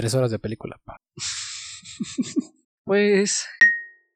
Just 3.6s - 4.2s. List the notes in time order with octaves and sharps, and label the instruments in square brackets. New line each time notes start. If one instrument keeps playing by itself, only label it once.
[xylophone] A#6